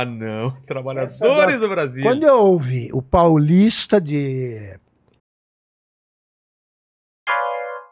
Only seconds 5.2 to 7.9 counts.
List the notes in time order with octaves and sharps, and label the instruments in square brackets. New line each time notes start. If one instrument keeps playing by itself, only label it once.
[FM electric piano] B4 C#5 D5 F5 G#5 C6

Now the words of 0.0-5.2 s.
não. Essa Trabalhadores do- do Brasil. Quando eu ouvi o paulista de